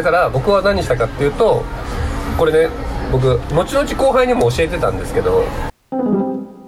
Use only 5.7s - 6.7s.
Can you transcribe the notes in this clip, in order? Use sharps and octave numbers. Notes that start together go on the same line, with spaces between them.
C4
B3
G#3
G3
C4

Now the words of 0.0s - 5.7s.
から僕は何したかっていうとこれね僕後々後輩にも教えてたんですけど